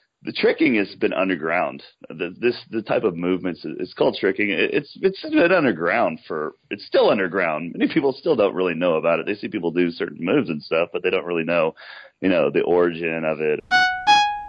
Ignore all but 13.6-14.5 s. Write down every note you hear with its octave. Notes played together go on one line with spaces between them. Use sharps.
F#5
G#5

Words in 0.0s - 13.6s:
the tricking has been underground. The, this the type of movements it's called tricking. It's it's been underground for it's still underground. Many people still don't really know about it. They see people do certain moves and stuff, but they don't really know, you know, the origin of it.